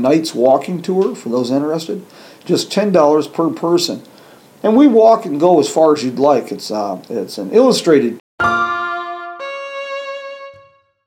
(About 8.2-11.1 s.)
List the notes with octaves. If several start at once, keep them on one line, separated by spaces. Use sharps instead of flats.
F4 D6 F6
C#5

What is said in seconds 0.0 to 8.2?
Nights walking tour for those interested. Just $10 per person. And we walk and go as far as you'd like. It's, uh, it's an illustrated